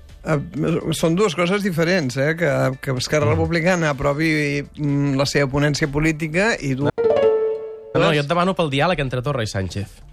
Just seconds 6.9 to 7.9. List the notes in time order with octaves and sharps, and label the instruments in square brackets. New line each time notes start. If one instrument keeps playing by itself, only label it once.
[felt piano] A#4
A4
D5
C#5
A4